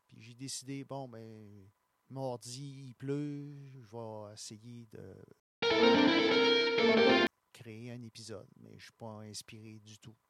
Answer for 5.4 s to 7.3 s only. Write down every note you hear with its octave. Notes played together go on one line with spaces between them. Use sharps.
A#4
E4 A4
A#3
C4 A#4
C4 D4
E4
A4
A#4
A#3 A4
A3
A#3 G4
C4
F4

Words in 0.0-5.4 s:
Puis j'ai décidé, bon, ben, mardi, il pleut, je vais essayer de